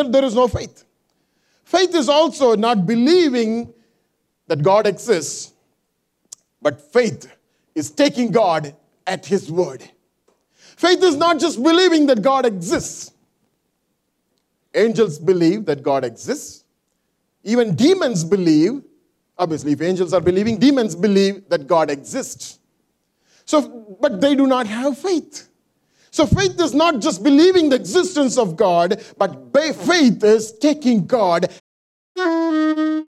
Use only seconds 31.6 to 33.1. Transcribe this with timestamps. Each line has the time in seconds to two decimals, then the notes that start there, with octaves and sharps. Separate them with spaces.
32.16 F#4
32.25 E4
32.50 D#4
32.75 D#4